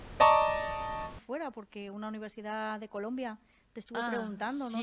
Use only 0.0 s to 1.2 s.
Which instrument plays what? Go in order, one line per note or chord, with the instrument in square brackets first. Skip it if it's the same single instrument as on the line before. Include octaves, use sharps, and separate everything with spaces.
[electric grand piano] D5 D#5 A5 A#5 C#6 D6